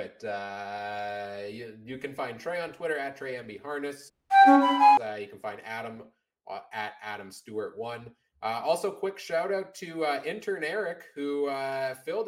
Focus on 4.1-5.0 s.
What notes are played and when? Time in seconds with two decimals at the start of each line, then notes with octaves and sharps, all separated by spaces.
4.31 G5
4.46 C#4
4.62 B5
4.79 G#5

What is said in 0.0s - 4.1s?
it. Uh, you, you can find Trey on Twitter at Trey MB Harness.